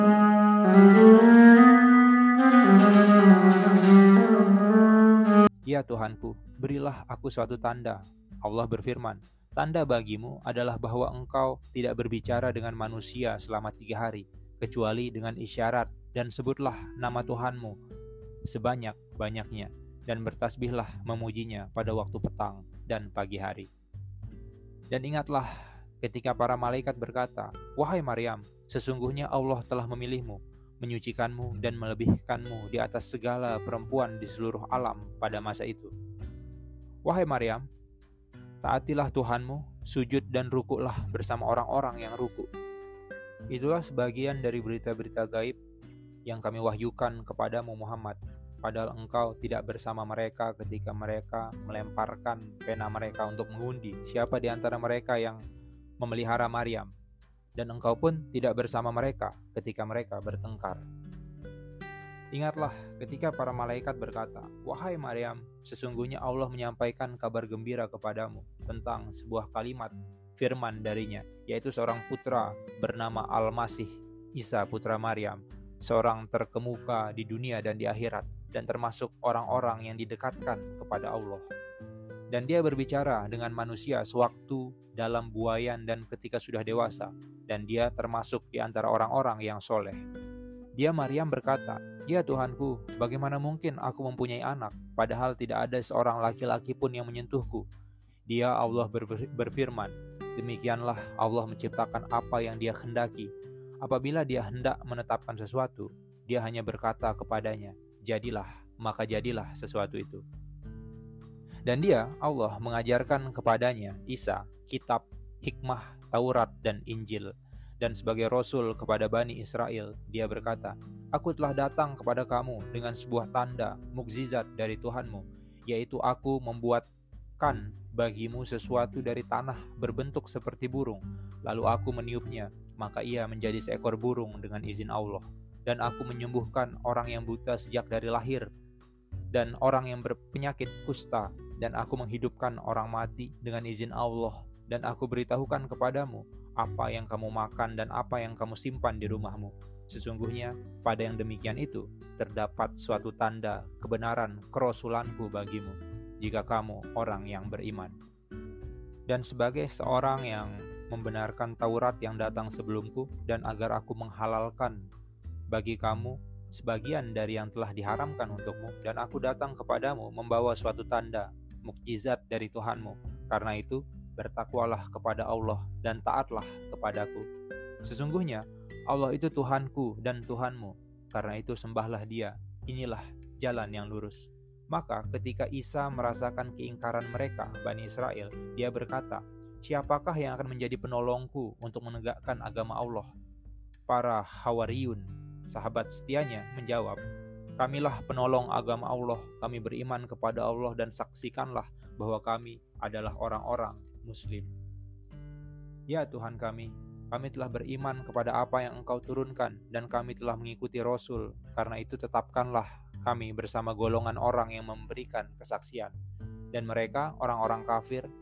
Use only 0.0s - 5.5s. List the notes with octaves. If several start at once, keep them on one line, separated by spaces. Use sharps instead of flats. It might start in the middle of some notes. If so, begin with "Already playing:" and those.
Already playing: G#3
F#3
G3
A3
A#3
B3
C4
B3
G3
G#3
G#3
G#3
G3
F#3
G3
F#3
G#3
G3
F#3
G3
A#3
A3
G#3
G3
G#3
A3
G#3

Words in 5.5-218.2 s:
"Ya Tuhanku, berilah aku suatu tanda." Allah berfirman, "Tanda bagimu adalah bahwa engkau tidak berbicara dengan manusia selama tiga hari, kecuali dengan isyarat, dan sebutlah nama Tuhanmu sebanyak-banyaknya." dan bertasbihlah memujinya pada waktu petang dan pagi hari. Dan ingatlah ketika para malaikat berkata, Wahai Maryam, sesungguhnya Allah telah memilihmu, menyucikanmu dan melebihkanmu di atas segala perempuan di seluruh alam pada masa itu. Wahai Maryam, taatilah Tuhanmu, sujud dan rukuklah bersama orang-orang yang ruku. Itulah sebagian dari berita-berita gaib yang kami wahyukan kepadamu Muhammad padahal engkau tidak bersama mereka ketika mereka melemparkan pena mereka untuk mengundi siapa di antara mereka yang memelihara Maryam, dan engkau pun tidak bersama mereka ketika mereka bertengkar. Ingatlah ketika para malaikat berkata, "Wahai Maryam, sesungguhnya Allah menyampaikan kabar gembira kepadamu tentang sebuah kalimat firman darinya, yaitu seorang putra bernama Al-Masih, Isa putra Maryam, seorang terkemuka di dunia dan di akhirat dan termasuk orang-orang yang didekatkan kepada Allah. Dan dia berbicara dengan manusia sewaktu dalam buayan dan ketika sudah dewasa, dan dia termasuk di antara orang-orang yang soleh. Dia Maryam berkata, Ya Tuhanku, bagaimana mungkin aku mempunyai anak, padahal tidak ada seorang laki-laki pun yang menyentuhku. Dia Allah berfirman, demikianlah Allah menciptakan apa yang dia hendaki. Apabila dia hendak menetapkan sesuatu, dia hanya berkata kepadanya, jadilah, maka jadilah sesuatu itu. Dan dia, Allah, mengajarkan kepadanya, Isa, kitab, hikmah, Taurat, dan Injil. Dan sebagai Rasul kepada Bani Israel, dia berkata, Aku telah datang kepada kamu dengan sebuah tanda, mukjizat dari Tuhanmu, yaitu aku membuatkan bagimu sesuatu dari tanah berbentuk seperti burung, lalu aku meniupnya, maka ia menjadi seekor burung dengan izin Allah. Dan aku menyembuhkan orang yang buta sejak dari lahir, dan orang yang berpenyakit kusta, dan aku menghidupkan orang mati dengan izin Allah, dan aku beritahukan kepadamu apa yang kamu makan dan apa yang kamu simpan di rumahmu. Sesungguhnya pada yang demikian itu terdapat suatu tanda kebenaran kerasulanku bagimu, jika kamu orang yang beriman. Dan sebagai seorang yang membenarkan Taurat yang datang sebelumku, dan agar aku menghalalkan bagi kamu sebagian dari yang telah diharamkan untukmu, dan aku datang kepadamu membawa suatu tanda mukjizat dari Tuhanmu. Karena itu, bertakwalah kepada Allah dan taatlah kepadaku. Sesungguhnya, Allah itu Tuhanku dan Tuhanmu. Karena itu sembahlah dia. Inilah jalan yang lurus. Maka ketika Isa merasakan keingkaran mereka, Bani Israel, dia berkata, Siapakah yang akan menjadi penolongku untuk menegakkan agama Allah? Para Hawariyun, sahabat setianya, menjawab, Kamilah penolong agama Allah, kami beriman kepada Allah dan saksikanlah bahwa kami adalah orang-orang Muslim. Ya Tuhan kami, kami telah beriman kepada apa yang Engkau turunkan, dan kami telah mengikuti Rasul. Karena itu, tetapkanlah kami bersama golongan orang yang memberikan kesaksian, dan mereka, orang-orang kafir,